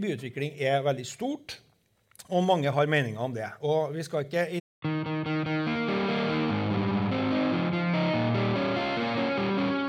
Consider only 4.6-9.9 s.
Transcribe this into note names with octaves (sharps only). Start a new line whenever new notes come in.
D#3
D#3
D#3
D#3
A#3
G3
A#3
D#3
G#2
G3
G#2
C4
D#4
F3
F3
D#4
A#2
G3
C#4
F4
A#3
C#4
G3
C#4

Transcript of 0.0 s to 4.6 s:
byutvikling, er veldig stort. Og mange har meninger om det. Og Vi skal ikke i